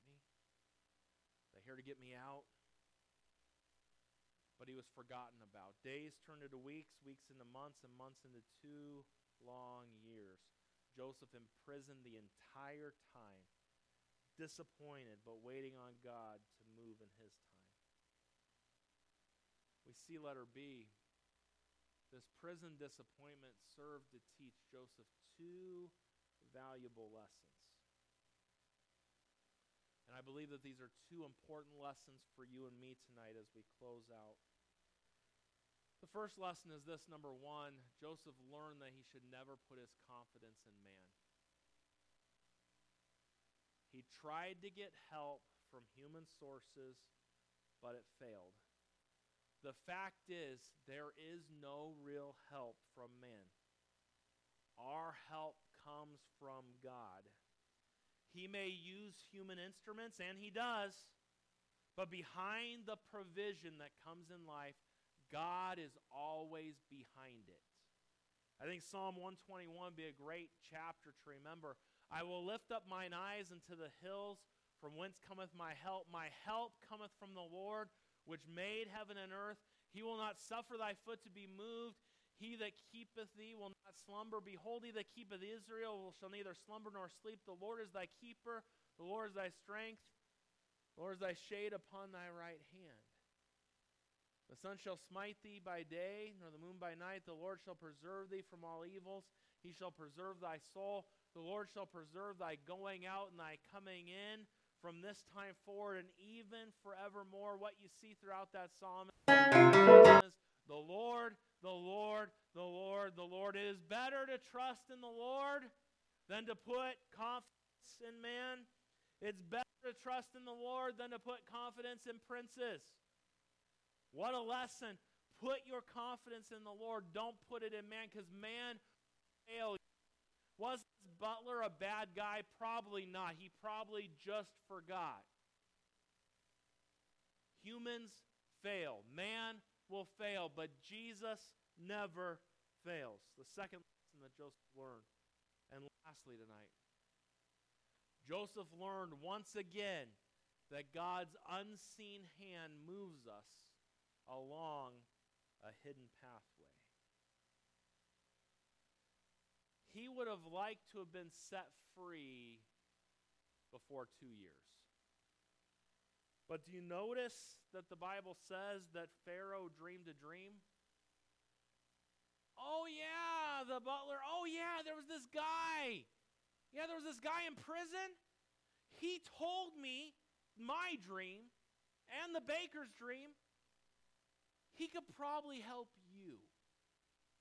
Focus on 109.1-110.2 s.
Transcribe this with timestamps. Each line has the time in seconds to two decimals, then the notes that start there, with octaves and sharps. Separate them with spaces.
109.28 C#4
109.52 C3 F4
109.73 G3
109.87 A3 B4 E5
110.04 F#2 G3 C#4 A#5